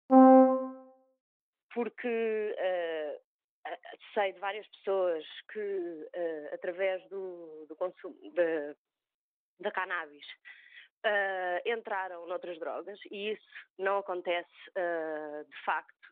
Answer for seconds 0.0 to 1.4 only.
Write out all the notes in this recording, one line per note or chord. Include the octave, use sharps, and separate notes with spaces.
C4